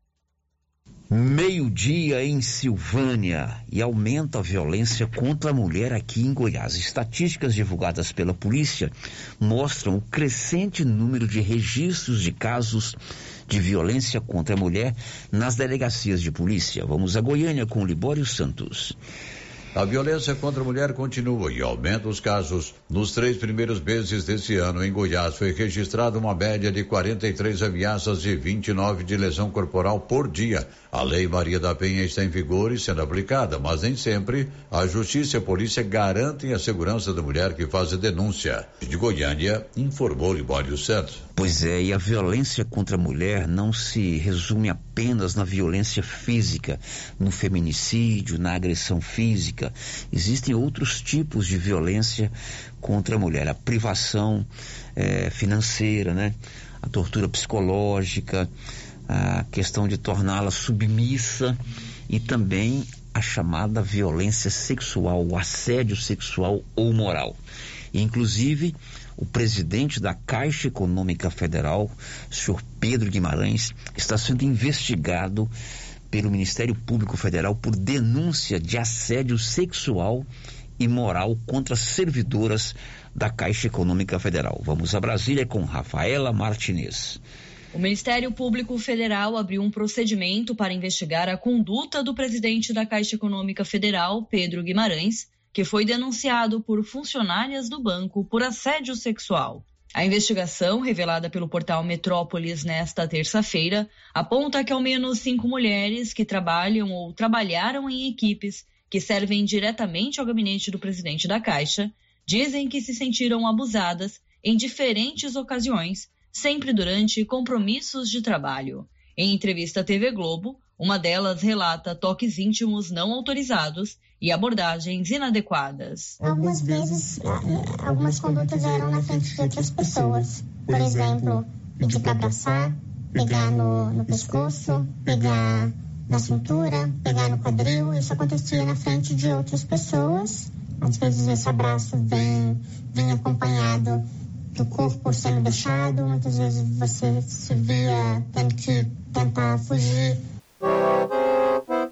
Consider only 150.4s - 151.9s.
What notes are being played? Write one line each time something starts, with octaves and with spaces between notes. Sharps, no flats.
C3 E3 G3 G4 C#5
C3 C#4 G#4 C5
B3 E4 C5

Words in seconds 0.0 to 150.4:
Meio-dia em Silvânia e aumenta a violência contra a mulher aqui em Goiás. Estatísticas divulgadas pela polícia mostram o crescente número de registros de casos de violência contra a mulher nas delegacias de polícia. Vamos a Goiânia com Libório Santos. A violência contra a mulher continua e aumenta os casos. Nos três primeiros meses desse ano, em Goiás, foi registrada uma média de 43 ameaças e 29 de lesão corporal por dia. A Lei Maria da Penha está em vigor e sendo aplicada, mas nem sempre a Justiça e a Polícia garantem a segurança da mulher que faz a denúncia. De Goiânia, informou Libório Santos. Pois é, e a violência contra a mulher não se resume apenas na violência física, no feminicídio, na agressão física. Existem outros tipos de violência contra a mulher. A privação é, financeira, né? A tortura psicológica, a questão de torná-la submissa e também a chamada violência sexual, o assédio sexual ou moral. E, inclusive, o presidente da Caixa Econômica Federal, senhor Pedro Guimarães, está sendo investigado pelo Ministério Público Federal por denúncia de assédio sexual e moral contra servidoras da Caixa Econômica Federal. Vamos a Brasília com Rafaela Martinez. O Ministério Público Federal abriu um procedimento para investigar a conduta do presidente da Caixa Econômica Federal, Pedro Guimarães, que foi denunciado por funcionárias do banco por assédio sexual. A investigação, revelada pelo portal Metrópolis nesta terça-feira, aponta que ao menos cinco mulheres que trabalham ou trabalharam em equipes que servem diretamente ao gabinete do presidente da Caixa dizem que se sentiram abusadas em diferentes ocasiões sempre durante compromissos de trabalho. Em entrevista à TV Globo, uma delas relata toques íntimos não autorizados e abordagens inadequadas. Algumas vezes, algumas condutas eram na frente de outras pessoas. Por exemplo, pedir para abraçar, pegar no, no pescoço, pegar na cintura, pegar no quadril. Isso acontecia na frente de outras pessoas. Às vezes esse abraço vem, vem acompanhado do corpo sendo deixado, muitas vezes você se via tendo que tentar fugir,